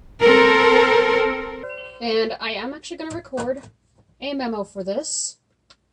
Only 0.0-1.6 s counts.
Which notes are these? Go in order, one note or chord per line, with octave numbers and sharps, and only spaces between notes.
C4 A4 A#4